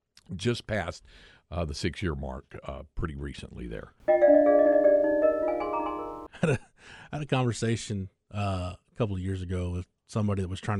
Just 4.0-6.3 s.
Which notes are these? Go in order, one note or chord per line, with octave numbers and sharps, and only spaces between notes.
F4 D#5 G5
D5 F5
D4
D#5
G#4 D5 F5
D#5
D#4 D5
D#5
G4 D5
D#4
A#4 D#5
F4
F5 G#5
G#4 G#5 C6
A#5 D6
D#4
G#5 C6
A#4